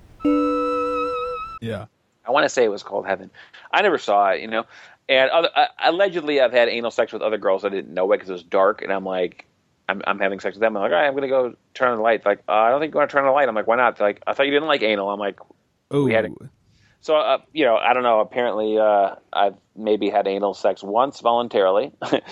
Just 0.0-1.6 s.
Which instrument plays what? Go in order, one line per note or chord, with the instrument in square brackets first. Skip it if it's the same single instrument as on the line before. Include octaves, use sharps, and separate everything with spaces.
[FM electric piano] D4 [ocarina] B4 [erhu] E6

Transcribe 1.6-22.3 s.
Yeah. I want to say it was called Heaven. I never saw it, you know. And other, uh, allegedly, I've had anal sex with other girls. I didn't know it because it was dark, and I'm like, I'm, I'm having sex with them. I'm like, all right, I'm gonna go turn on the light. like, uh, I don't think you want to turn on the light. I'm like, why not? They're like, I thought you didn't like anal. I'm like, oh, we had it. So, uh, you know, I don't know. Apparently, uh, I've maybe had anal sex once voluntarily